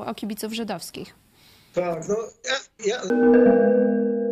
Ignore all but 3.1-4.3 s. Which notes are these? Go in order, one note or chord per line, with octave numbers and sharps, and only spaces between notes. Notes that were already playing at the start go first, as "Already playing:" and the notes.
Already playing: B3 A#4
B3
B4
G#3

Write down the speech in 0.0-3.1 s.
o kibiców żydowskich. Tak, no ja, ja